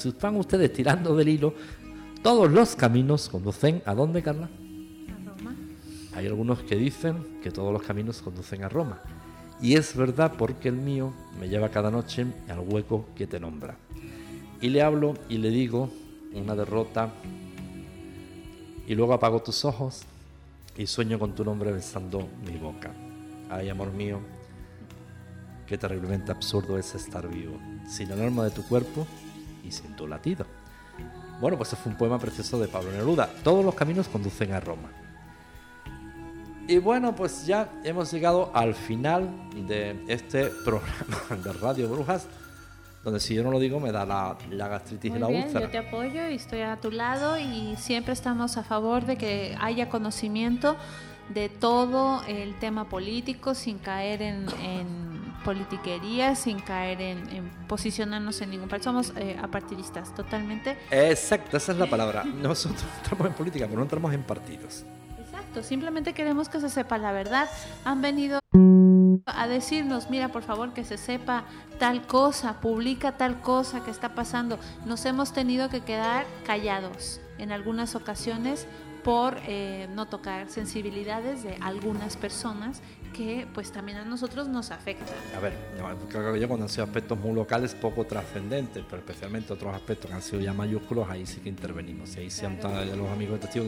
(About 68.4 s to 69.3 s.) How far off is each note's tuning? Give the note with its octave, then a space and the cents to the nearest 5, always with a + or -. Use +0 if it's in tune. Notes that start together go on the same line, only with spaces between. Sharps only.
F#3 +10